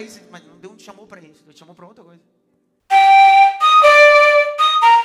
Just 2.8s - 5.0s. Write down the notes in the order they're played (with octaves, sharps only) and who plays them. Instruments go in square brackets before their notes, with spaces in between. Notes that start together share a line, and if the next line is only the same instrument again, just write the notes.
[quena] G5
D#6
D5
D#6
A#5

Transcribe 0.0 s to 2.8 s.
isso, mas não Deus te chamou para isso, Deus te chamou para outra coisa.